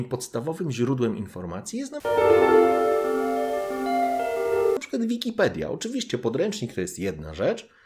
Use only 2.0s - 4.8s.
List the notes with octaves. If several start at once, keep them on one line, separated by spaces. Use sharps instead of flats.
A#4 D5
G4 A4
F4
C4 A4
F5
D5
G4
C4
F5
D5
G4
C4
F5
E5
A#4
G4
A#4
G4 A4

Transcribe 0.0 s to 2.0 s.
podstawowym źródłem informacji jest na